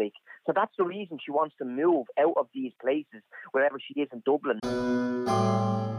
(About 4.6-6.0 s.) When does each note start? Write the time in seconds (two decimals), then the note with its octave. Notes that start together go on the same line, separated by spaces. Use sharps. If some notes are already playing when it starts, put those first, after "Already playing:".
4.63 B2 B3 B4
5.26 A2 G3 E5 G#5 C6 D6